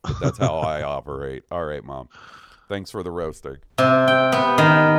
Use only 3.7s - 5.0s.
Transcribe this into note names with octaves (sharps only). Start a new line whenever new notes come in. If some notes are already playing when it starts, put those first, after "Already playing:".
C3
G5
B3
D#3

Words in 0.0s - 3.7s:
But that's how I operate. All right, mom. Thanks for the roasting.